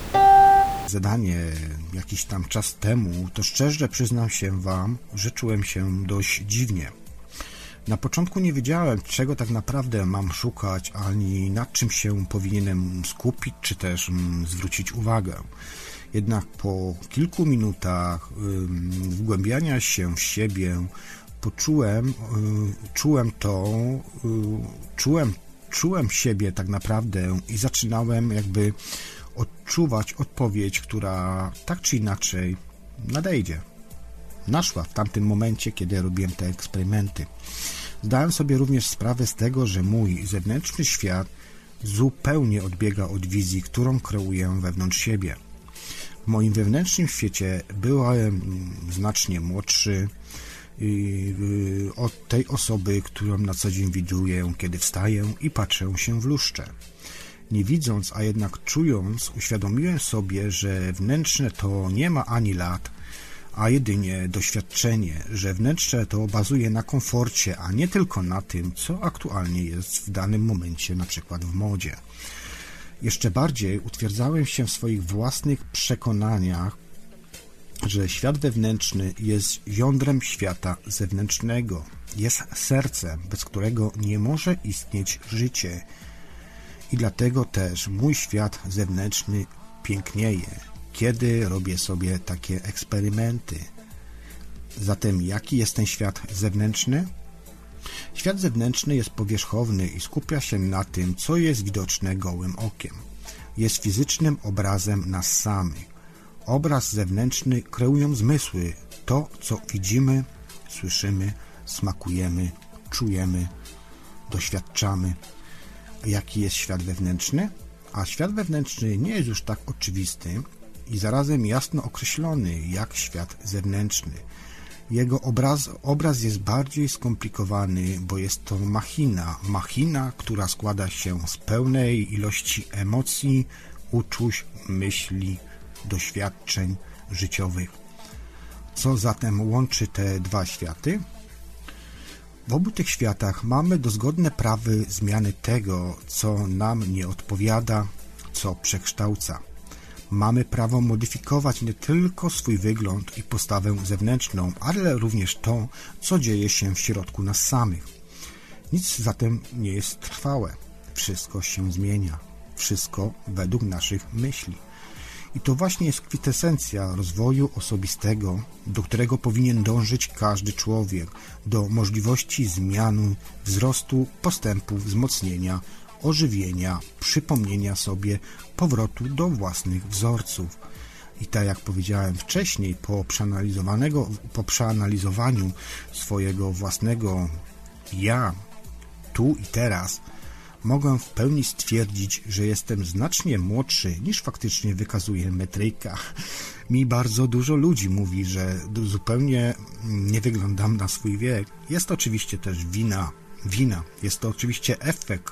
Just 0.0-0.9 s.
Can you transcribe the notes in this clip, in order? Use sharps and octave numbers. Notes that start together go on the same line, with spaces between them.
G4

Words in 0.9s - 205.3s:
zadanie jakiś tam czas temu, to szczerze przyznam się Wam, że czułem się dość dziwnie. Na początku nie wiedziałem, czego tak naprawdę mam szukać, ani nad czym się powinienem skupić, czy też mm, zwrócić uwagę. Jednak po kilku minutach wgłębiania się w siebie poczułem, y, czułem to, y, czułem, czułem siebie tak naprawdę i zaczynałem jakby odczuwać odpowiedź, która tak czy inaczej nadejdzie. Naszła w tamtym momencie, kiedy robiłem te eksperymenty. Zdałem sobie również sprawę z tego, że mój zewnętrzny świat zupełnie odbiega od wizji, którą kreuję wewnątrz siebie. W moim wewnętrznym świecie byłem znacznie młodszy od tej osoby, którą na co dzień widuję, kiedy wstaję i patrzę się w luszcze. Nie widząc, a jednak czując, uświadomiłem sobie, że wnętrzne to nie ma ani lat, a jedynie doświadczenie, że wnętrze to bazuje na komforcie, a nie tylko na tym, co aktualnie jest w danym momencie, na przykład w modzie. Jeszcze bardziej utwierdzałem się w swoich własnych przekonaniach, że świat wewnętrzny jest jądrem świata zewnętrznego, jest sercem, bez którego nie może istnieć życie. I dlatego też mój świat zewnętrzny pięknieje, kiedy robię sobie takie eksperymenty. Zatem jaki jest ten świat zewnętrzny? Świat zewnętrzny jest powierzchowny i skupia się na tym, co jest widoczne gołym okiem. Jest fizycznym obrazem nas samych. Obraz zewnętrzny kreują zmysły, to co widzimy, słyszymy, smakujemy, czujemy, doświadczamy. Jaki jest świat wewnętrzny? A świat wewnętrzny nie jest już tak oczywisty, i zarazem jasno określony jak świat zewnętrzny. Jego obraz, obraz jest bardziej skomplikowany, bo jest to machina, machina, która składa się z pełnej ilości emocji, uczuć, myśli, doświadczeń życiowych. Co zatem łączy te dwa światy? W obu tych światach mamy dozgodne prawy zmiany tego, co nam nie odpowiada, co przekształca. Mamy prawo modyfikować nie tylko swój wygląd i postawę zewnętrzną, ale również to, co dzieje się w środku nas samych. Nic zatem nie jest trwałe. Wszystko się zmienia. Wszystko według naszych myśli. I to właśnie jest kwintesencja rozwoju osobistego, do którego powinien dążyć każdy człowiek, do możliwości zmiany, wzrostu, postępu, wzmocnienia, ożywienia, przypomnienia sobie powrotu do własnych wzorców. I tak jak powiedziałem wcześniej, po, przeanalizowanego, po przeanalizowaniu swojego własnego ja, tu i teraz, mogę w pełni stwierdzić, że jestem znacznie młodszy niż faktycznie wykazuje metryka. Mi bardzo dużo ludzi mówi, że zupełnie nie wyglądam na swój wiek. Jest oczywiście też wina wina. Jest to oczywiście efekt